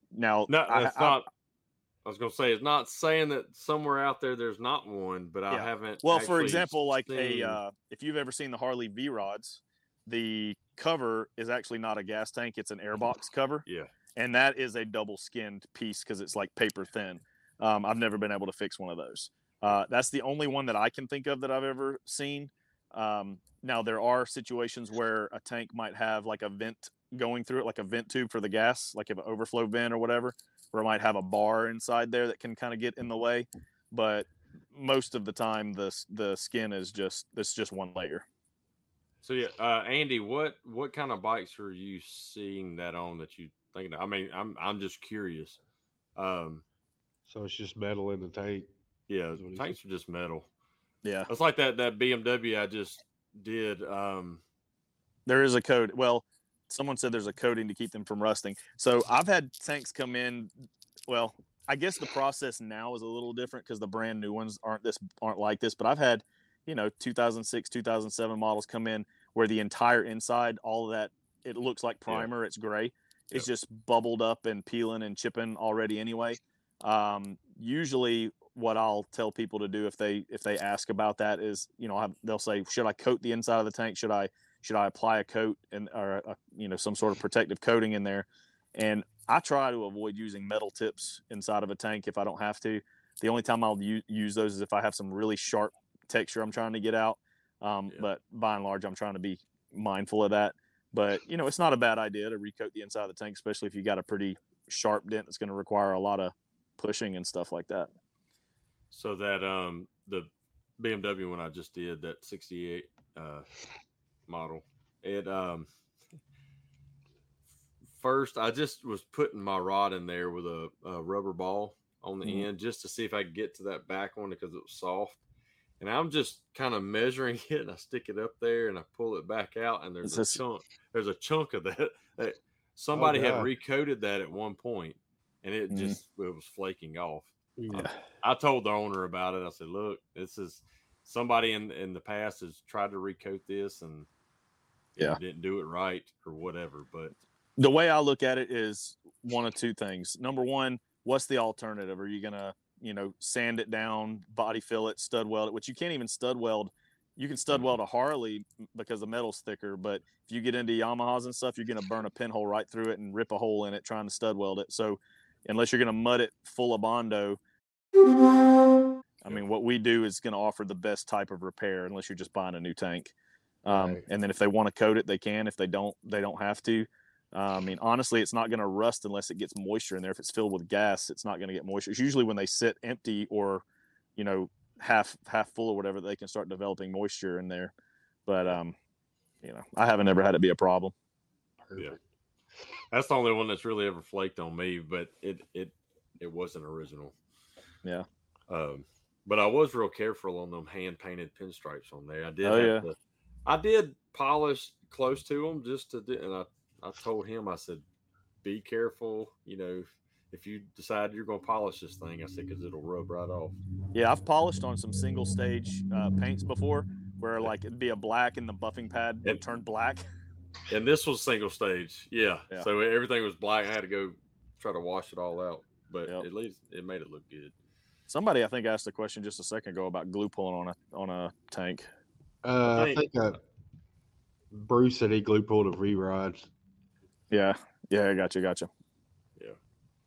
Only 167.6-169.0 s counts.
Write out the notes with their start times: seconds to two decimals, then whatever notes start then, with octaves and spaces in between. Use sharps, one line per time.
167.94 G4
168.05 C4
168.16 C4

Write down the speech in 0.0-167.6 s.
Now, no, I- that's I- not. I was gonna say it's not saying that somewhere out there there's not one, but I haven't. well, for example, like a uh, if you've ever seen the Harley V rods, the cover is actually not a gas tank; it's an airbox cover. Yeah. and that is a double skinned piece because it's like paper thin. Um, I've never been able to fix one of those. Uh, that's the only one that I can think of that I've ever seen. Um, now there are situations where a tank might have like a vent going through it, like a vent tube for the gas, like if an overflow vent or whatever, where it might have a bar inside there that can kind of get in the way. But most of the time, the the skin is just it's just one layer. So yeah, uh, Andy, what what kind of bikes are you seeing that on that you thinking? I mean, I'm I'm just curious. Um, so it's just metal in the tank. yeah, That's what tanks are just metal. Yeah, It's like that that BMW I just did. Um, there is a code. Well, someone said there's a coating to keep them from rusting. So I've had tanks come in. Well, I guess the process now is a little different because the brand new ones aren't this aren't like this. But I've had, you know, 2006, 2007 models come in where the entire inside, all of that, it looks like primer. It's gray. It's just bubbled up and peeling and chipping already anyway. Um, usually, what I'll tell people to do if they if they ask about that is, you know, I- they'll say, should I coat the inside of the tank? Should I should I apply a coat and or a, you know some sort of protective coating in there? And I try to avoid using metal tips inside of a tank if I don't have to. The only time I'll u- use those is if I have some really sharp texture I'm trying to get out. Um, Yeah. But by and large, I'm trying to be mindful of that. But you know, it's not a bad idea to recoat the inside of the tank, especially if you got a pretty sharp dent that's going to require a lot of pushing and stuff like that. So that um the BMW one I just did that 68 uh model it um first I just was putting my rod in there with a, a rubber ball on the Mhm. end just to see if I could get to that back one because it was soft. And I'm just kind of measuring it and I stick it up there and I pull it back out and there's Is a chunk there's a chunk of that that somebody had God. recoated that at one point and it Mhm. just it was flaking off. Yeah. I told the owner about it. I said, "Look, this is somebody in in the past has tried to recoat this and Yeah. didn't do it right or whatever." But the way I look at it is one of two things. Number one, what's the alternative? Are you gonna, you know, sand it down, body fill it, stud weld it, which you can't even stud weld. You can stud weld a Harley because the metal's thicker, but if you get into Yamahas and stuff, you're gonna burn a pinhole right through it and rip a hole in it trying to stud weld it. So unless you're gonna mud it full of bondo,